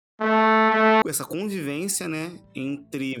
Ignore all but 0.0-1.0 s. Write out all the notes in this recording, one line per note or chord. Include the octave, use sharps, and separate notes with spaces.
A3
A3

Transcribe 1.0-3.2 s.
essa convivência, né, entre